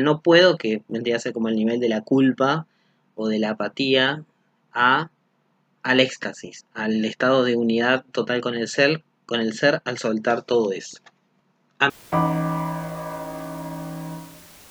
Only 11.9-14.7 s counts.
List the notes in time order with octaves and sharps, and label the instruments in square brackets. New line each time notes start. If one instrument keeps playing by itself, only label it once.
[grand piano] A1 D#4 F#5 B5 D6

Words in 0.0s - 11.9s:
no puedo, que vendría a ser como el nivel de la culpa o de la apatía, a, al éxtasis, al estado de unidad total con el ser, con el ser al soltar todo eso. A